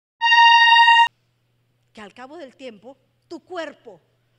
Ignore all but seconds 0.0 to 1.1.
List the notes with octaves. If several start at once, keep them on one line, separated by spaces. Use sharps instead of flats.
A#5